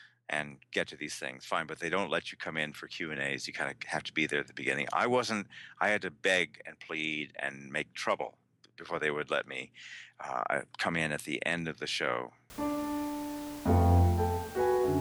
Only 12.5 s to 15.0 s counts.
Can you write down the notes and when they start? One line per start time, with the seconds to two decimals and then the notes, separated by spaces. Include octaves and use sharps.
12.58 D4 D5
13.65 F2 A3 B3 F4
14.18 A4 G5
14.55 F#4 B4 G#5
14.83 F#2 D3